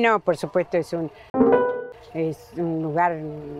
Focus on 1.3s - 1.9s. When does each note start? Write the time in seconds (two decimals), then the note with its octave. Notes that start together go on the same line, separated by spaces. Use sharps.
1.34 C4
1.40 A#3
1.46 G4
1.52 B4